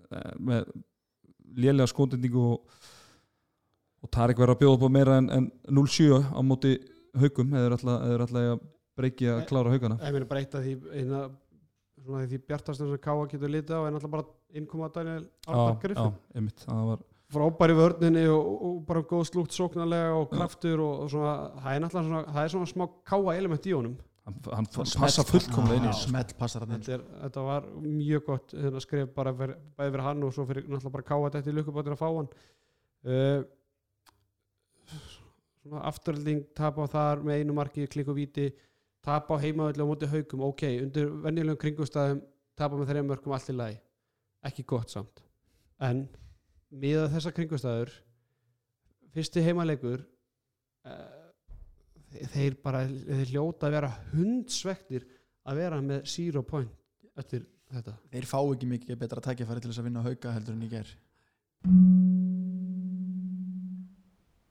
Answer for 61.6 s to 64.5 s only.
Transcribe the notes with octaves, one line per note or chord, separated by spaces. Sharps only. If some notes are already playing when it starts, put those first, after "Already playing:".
F#3 G3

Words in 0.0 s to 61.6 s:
eh, með lélega skóndendingu og, og Tarik verður að bjóða upp á meira en, en 0-7 á móti haugum eða alltaf að breyki að klára haugana. Ég meina bara eitt af því eina, svona því bjartastum sem Káa getur litið á en alltaf bara innkoma Daniel Arnar já, Griffin. var frábæri vörninni og, og bara góð slúgt sóknarlega og kraftur og, og svona, það er náttúrulega svona, það er svona smá káa element í honum. Hann, hann passa fullkomlega inn í þessu. smelt passar hann inn. Þetta, er, þetta var mjög gott hérna, skref bara bæði fyrir hann og svo fyrir náttúrulega bara káa þetta í lukkubátir að fá hann. Uh, svona afturölding tap á þar með einu marki klikk og víti tap á heimaðalli á móti haugum ok, undir venjulegum kringustæðum tapa með þeirra mörgum allt í lagi. Ekki gott samt. En miðað þessa kringustæður fyrsti heimaleikur uh, þeir bara þeir hljóta að vera hundsvektir að vera með zero point eftir þetta. Þeir fá ekki mikið betra tækifæri til þess að vinna hauka heldur en í ger